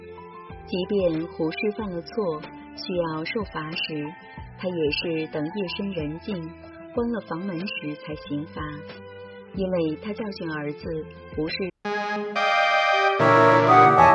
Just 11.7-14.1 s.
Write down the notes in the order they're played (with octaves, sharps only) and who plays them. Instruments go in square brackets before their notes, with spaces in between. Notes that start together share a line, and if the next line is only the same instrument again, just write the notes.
[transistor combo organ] G#3
[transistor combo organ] D5 D#5 G5 [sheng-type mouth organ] F5
[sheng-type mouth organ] G4
[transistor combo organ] A#2 D3 E3 [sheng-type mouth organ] A#4 C#5 E5
[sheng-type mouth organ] G4 [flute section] F#5 D#6
[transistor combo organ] E2 [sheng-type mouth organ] C#5 D#5 E5 [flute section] G#5 A5 D6